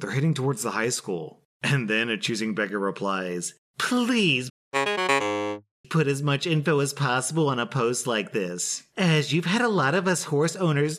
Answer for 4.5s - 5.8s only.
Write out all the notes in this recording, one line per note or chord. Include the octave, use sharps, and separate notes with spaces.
C#3
G#3
F#3
C#3
G#2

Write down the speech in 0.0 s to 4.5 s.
They're heading towards the high school. And then a choosing beggar replies Please